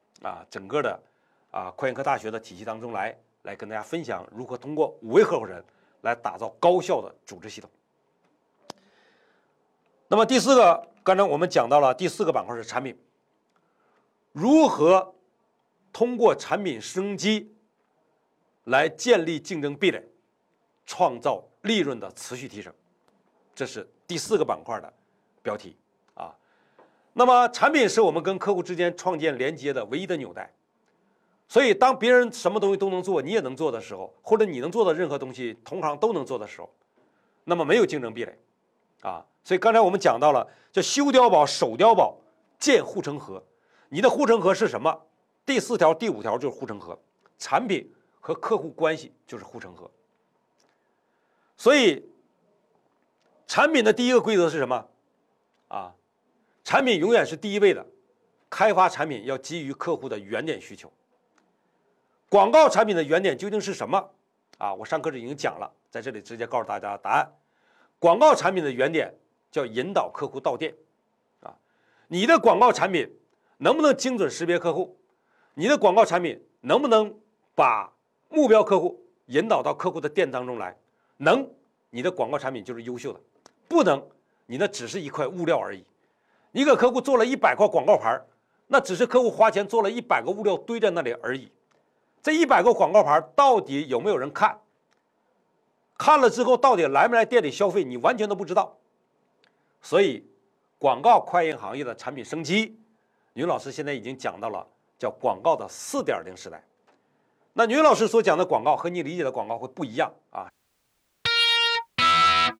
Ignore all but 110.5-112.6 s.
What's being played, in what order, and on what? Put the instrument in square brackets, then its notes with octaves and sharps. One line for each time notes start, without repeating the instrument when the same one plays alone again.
[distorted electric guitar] A#4
[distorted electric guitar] B3 E4 [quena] E6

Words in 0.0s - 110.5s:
啊整个的。啊，快研科大学的体系当中来，来跟大家分享如何通过五位合伙人来打造高效的组织系统。那么第四个，刚才我们讲到了第四个板块是产品，如何通过产品升级来建立竞争壁垒，创造利润的持续提升，这是第四个板块的标题啊。那么产品是我们跟客户之间创建连接的唯一的纽带，所以当别人什么东西都能做，你也能做的时候，或者你能做的任何东西同行都能做的时候，那么没有竞争壁垒啊。所以刚才我们讲到了，叫修碉堡、守碉堡、建护城河。你的护城河是什么？第四条、第五条就是护城河，产品和客户关系就是护城河。所以，产品的第一个规则是什么？啊，产品永远是第一位的，开发产品要基于客户的原点需求。广告产品的原点究竟是什么？啊，我上课时已经讲了，在这里直接告诉大家答案：广告产品的原点。叫引导客户到店，啊，你的广告产品能不能精准识别客户？你的广告产品能不能把目标客户引导到客户的店当中来？能，你的广告产品就是优秀的；不能，你那只是一块物料而已。你给客户做了一百块广告牌，那只是客户花钱做了一百个物料堆在那里而已。这一百个广告牌到底有没有人看？看了之后到底来没来店里消费？你完全都不知道。所以，广告快印行业的产品升级，女老师现在已经讲到了叫广告的四点零时代。那女老师所讲的广告和你理解的广告会不一样啊！